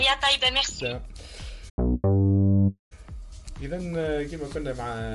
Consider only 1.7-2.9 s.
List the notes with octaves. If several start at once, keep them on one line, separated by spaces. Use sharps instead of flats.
B1
G2